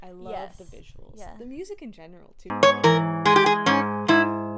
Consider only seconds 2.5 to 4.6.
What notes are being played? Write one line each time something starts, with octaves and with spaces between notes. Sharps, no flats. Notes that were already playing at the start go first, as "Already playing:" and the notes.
Already playing: G#2 B3
C#5
E3 A#4
G#3 G#4
G4
G#4
G#2 C#4
G#2 E4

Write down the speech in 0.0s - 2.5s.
I love the visuals. Yeah. The music in general, too.